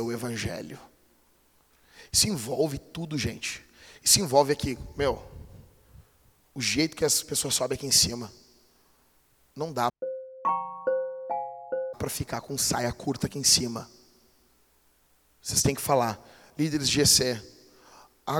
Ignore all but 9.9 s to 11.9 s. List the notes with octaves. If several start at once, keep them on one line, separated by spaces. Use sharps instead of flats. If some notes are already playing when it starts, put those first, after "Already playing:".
C5
G5 A#5 C#6
C5
F5 G#5
C5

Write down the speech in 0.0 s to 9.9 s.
o evangelho. Isso envolve tudo, gente. Isso envolve aqui, meu, o jeito que as pessoas sobem aqui em cima. Não dá